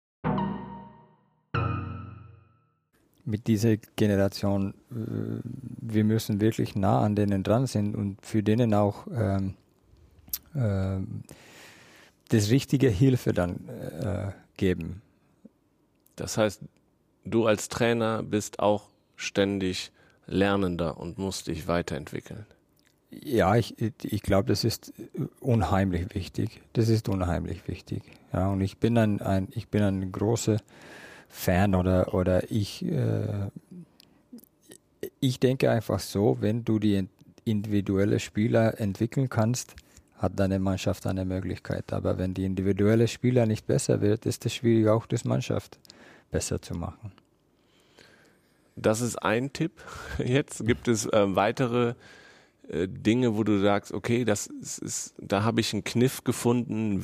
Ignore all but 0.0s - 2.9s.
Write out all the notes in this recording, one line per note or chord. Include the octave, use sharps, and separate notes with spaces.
C2 B2 D#3 G3 A3
A#5
F#2 A#2 D#3 D#6 E6 D#7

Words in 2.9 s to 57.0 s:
mit dieser Generation, äh, wir müssen wirklich nah an denen dran sind und für denen auch ähm, äh, das richtige Hilfe dann äh, geben. Das heißt, du als Trainer bist auch ständig Lernender und musst dich weiterentwickeln. Ja, ich, ich glaube, das ist unheimlich wichtig. Das ist unheimlich wichtig. Ja, und ich bin ein, ein ich bin ein großer Fan oder, oder ich, äh, ich denke einfach so, wenn du die individuelle Spieler entwickeln kannst, hat deine Mannschaft eine Möglichkeit. Aber wenn die individuelle Spieler nicht besser wird, ist es schwierig, auch das Mannschaft besser zu machen. Das ist ein Tipp. Jetzt gibt es äh, weitere äh, Dinge, wo du sagst, okay, das ist, ist da habe ich einen Kniff gefunden,